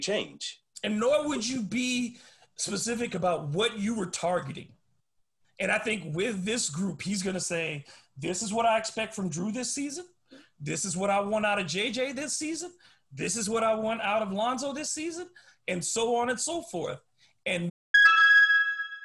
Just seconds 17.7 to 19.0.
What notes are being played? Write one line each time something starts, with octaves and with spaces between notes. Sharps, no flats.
G#6
E6
G#6